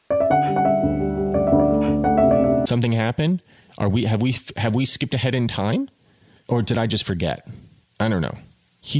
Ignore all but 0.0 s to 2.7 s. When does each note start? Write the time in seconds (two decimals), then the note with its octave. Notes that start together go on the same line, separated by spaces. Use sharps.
0.10 D5
0.20 E5
0.30 D3 F#5
0.47 G3
0.56 F#5
0.65 G3 E5
0.83 D2
1.00 G3
1.17 G3
1.34 D2 D5
1.47 E5
1.52 D2
1.60 D5
1.70 A3
1.87 D2
2.04 A3 F#5
2.17 C3 E5
2.31 D5
2.39 C3 E5